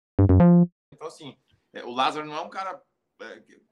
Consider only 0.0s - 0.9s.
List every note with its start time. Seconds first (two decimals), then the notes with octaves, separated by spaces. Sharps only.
0.19 G2
0.29 F#2
0.40 F3